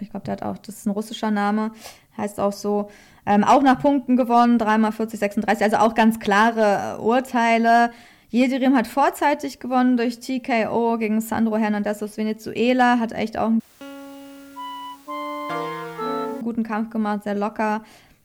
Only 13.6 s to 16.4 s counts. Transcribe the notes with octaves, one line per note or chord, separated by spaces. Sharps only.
C#4
B5
D4 C6
E3 A#4 F5 D6
B3 C#4 A4 E6